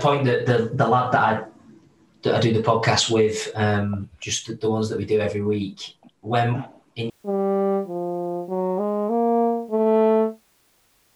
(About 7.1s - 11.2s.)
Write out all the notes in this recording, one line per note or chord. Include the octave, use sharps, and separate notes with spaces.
G3
F3
F#3
G#3
A#3
A3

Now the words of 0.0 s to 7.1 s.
a point that the, the lad that I that I do the podcast with, um, just the, the, ones that we do every week. When in